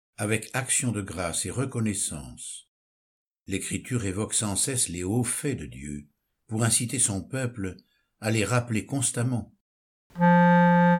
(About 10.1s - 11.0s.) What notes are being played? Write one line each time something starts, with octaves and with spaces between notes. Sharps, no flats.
F3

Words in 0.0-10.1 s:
avec action de grâce et reconnaissance. L'Écriture évoque sans cesse les hauts faits de Dieu, pour inciter son peuple à les rappeler constamment.